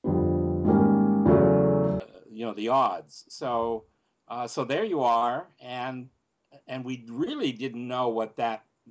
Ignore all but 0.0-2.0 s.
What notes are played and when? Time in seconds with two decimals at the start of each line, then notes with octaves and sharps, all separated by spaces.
0.04 F2 D3 G3 B3
0.65 G#2 D#3 G3 A#3 C#4
1.25 E2 C#3 F#3 A3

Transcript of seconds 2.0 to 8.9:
Uh, you know, the odds. So, uh, so there you are, and and we really didn't know what that